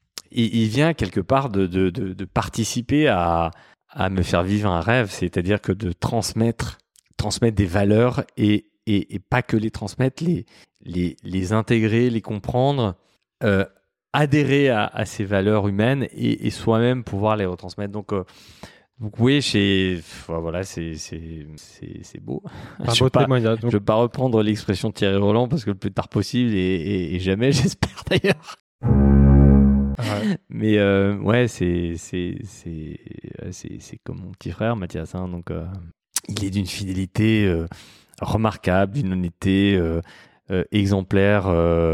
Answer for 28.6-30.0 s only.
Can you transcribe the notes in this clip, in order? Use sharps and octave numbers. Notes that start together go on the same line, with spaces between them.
C#2